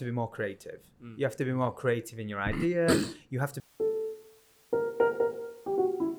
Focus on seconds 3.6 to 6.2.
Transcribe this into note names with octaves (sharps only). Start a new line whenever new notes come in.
A4
A#4
A#4
A#4
G4
F#4
E4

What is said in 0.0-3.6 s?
be more creative mm. you have to be more creative in your idea you have to